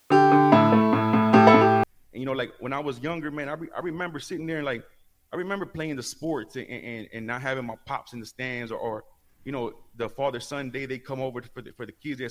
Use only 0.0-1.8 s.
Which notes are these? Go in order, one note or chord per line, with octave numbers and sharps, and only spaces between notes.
D3 G4
D3
A2 E4
A3
A2
A2
A2 G4
E4 A4
A2
G4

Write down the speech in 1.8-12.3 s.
And you know, like when I was younger, man, I, re- I remember sitting there and like, I remember playing the sports and, and, and not having my pops in the stands or, or you know, the father son day they come over for the, for the kids at